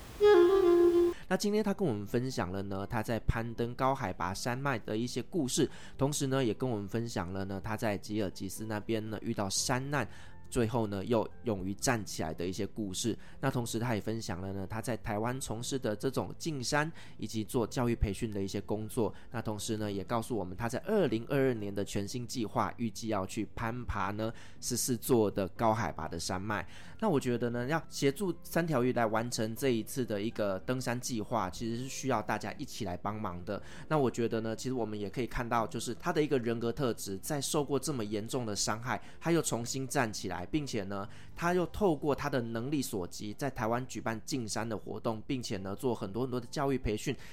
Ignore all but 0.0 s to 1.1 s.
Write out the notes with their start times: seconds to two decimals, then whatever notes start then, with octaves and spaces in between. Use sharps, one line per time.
0.21 G#4
0.34 F4
0.49 G4
0.63 F4
0.92 F4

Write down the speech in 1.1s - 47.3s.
那今今天他跟我们分享了呢，他在攀登高海拔山脉的一些故事，同时呢，也跟我们分享了呢，他在吉尔吉斯那边呢遇到山难。最后呢，又勇于站起来的一些故事。那同时，他也分享了呢，他在台湾从事的这种进山以及做教育培训的一些工作。那同时呢，也告诉我们他在二零二二年的全新计划，预计要去攀爬呢十四座的高海拔的山脉。那我觉得呢，要协助三条鱼来完成这一次的一个登山计划，其实是需要大家一起来帮忙的。那我觉得呢，其实我们也可以看到，就是他的一个人格特质，在受过这么严重的伤害，他又重新站起来。并且呢，他又透过他的能力所及，在台湾举办进山的活动，并且呢，做很多很多的教育培训，